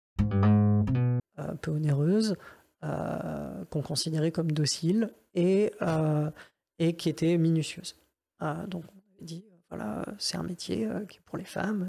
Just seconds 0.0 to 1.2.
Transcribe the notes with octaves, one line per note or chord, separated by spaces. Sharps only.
G#2
G2
G#2
C3
B2